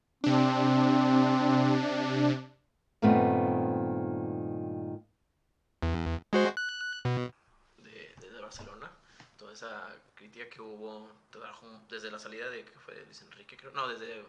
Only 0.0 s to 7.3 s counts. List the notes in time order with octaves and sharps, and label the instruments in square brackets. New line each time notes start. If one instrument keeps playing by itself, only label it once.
[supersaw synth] C3 D4 [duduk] C4
[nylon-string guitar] G2 A#2 D#3 A3 B3 C4
[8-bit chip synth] E2
G#3 F#4 C5
F#6
B2